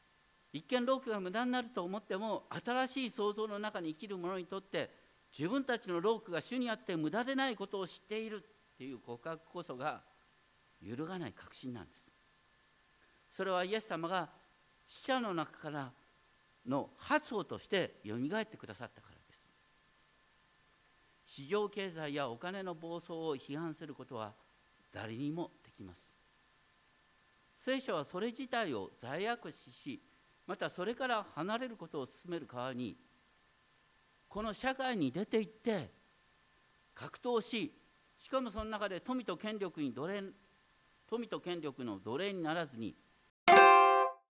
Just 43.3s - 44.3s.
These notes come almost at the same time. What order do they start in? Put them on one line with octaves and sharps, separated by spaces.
F4 G4 C5